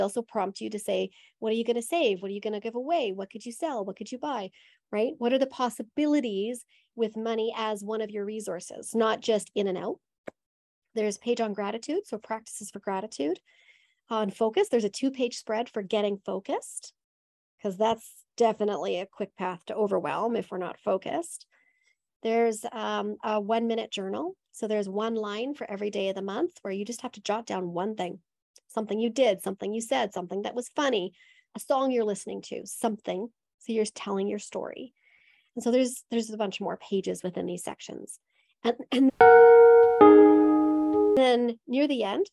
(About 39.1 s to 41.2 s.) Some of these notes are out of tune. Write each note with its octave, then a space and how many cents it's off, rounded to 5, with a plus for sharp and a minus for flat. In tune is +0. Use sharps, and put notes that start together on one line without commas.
A#4 +0 F#5 +0
D#4 -20 G#4 +0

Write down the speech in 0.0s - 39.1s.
also prompt you to say, what are you going to save? What are you going to give away? What could you sell? What could you buy? Right? What are the possibilities with money as one of your resources, not just in and out? There's page on gratitude. So practices for gratitude. On focus, there's a two page spread for getting focused, because that's definitely a quick path to overwhelm if we're not focused. There's um, a one minute journal. So there's one line for every day of the month where you just have to jot down one thing something you did, something you said, something that was funny, a song you're listening to, something. So you're telling your story. And so there's there's a bunch more pages within these sections. And, and